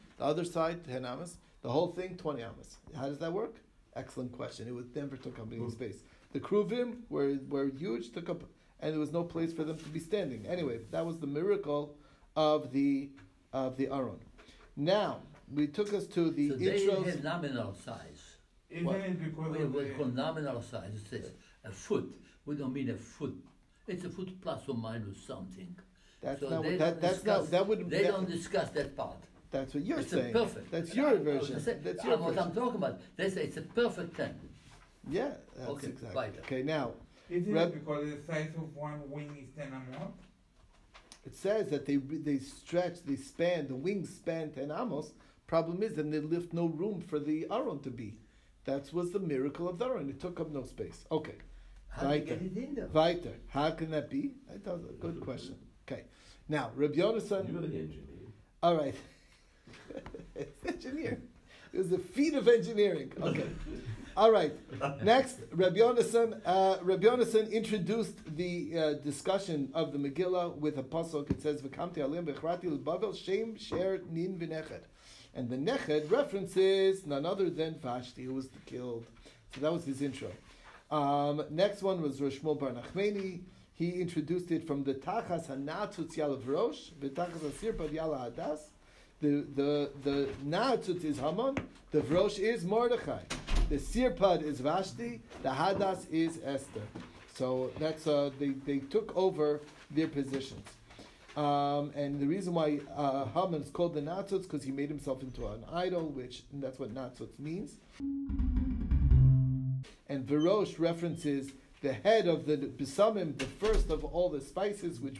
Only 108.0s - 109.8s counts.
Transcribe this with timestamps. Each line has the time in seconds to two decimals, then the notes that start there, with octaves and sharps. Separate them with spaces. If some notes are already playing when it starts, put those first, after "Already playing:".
Already playing: C#4
108.29 C#4
108.39 C4
108.47 B3
108.56 C4
108.70 A#3
108.80 E3
108.91 D3
109.01 C#3
109.11 C3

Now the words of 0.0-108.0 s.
The other side ten amas. The whole thing twenty amas. How does that work? Excellent question. It was never took up any space. The kruvim were were huge, took up, and there was no place for them to be standing. Anyway, that was the miracle of the of the aron. Now we took us to the So they intros. have nominal size. Isn't What? it because We of we call nominal size. It says a foot. We don't mean a foot. It's a foot plus or minus something. That's So not what, that, don't that's not discuss- that would They that- don't discuss that part. That's what you're it's a saying. perfect. That's your version. say- That's uh, your what I'm talking about. They say it's a perfect ten. Yeah, that's Okay, exactly. weiter. Okay, now Is it Reb- because the size of one wing is ten amot? It says that they they stretch, they span, the wings span ten amos. Problem is, then they left no room for the aron to be. That was the miracle of the aron. It took up no space. Okay. How did Weiter. get it in there? Weiter. How can that be? That's a good question. Okay. Now, Rabbi Yonasan. You're Yonasan. the engineer. All right. it's engineer. It was a feat of engineering. Okay. All right. Next, Rabbi Yonasan. Uh, Rabbi Yonasan introduced the uh, discussion of the Megillah with a pasuk. It says, "V'kamti alim bechrati l'bavel shem sher nin v'neched," and the neched references none other than Vashti, who was killed. So that was his intro. Um, next one was Shmuel Bar Nachmani. He introduced it from the Tachas Hanatzutz Yalav Rosh, the Tachas Asir Yala Hadas. The the the Natzutz is Haman, the Vrosh is Mordechai, the Sirpad is Vashti, the Hadas is Esther. So that's uh, they they took over their positions. Um, and the reason why uh, Haman is called the Natzutz because he made himself into an idol, which that's what Natzutz means.